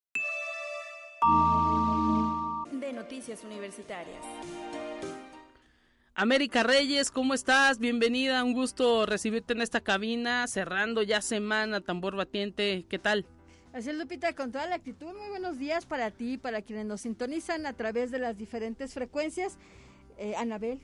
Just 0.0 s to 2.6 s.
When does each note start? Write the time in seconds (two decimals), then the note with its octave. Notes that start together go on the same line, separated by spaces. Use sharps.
0.15 D5 E5 D6 E7
1.22 E2 A3 D#4 A#5 D6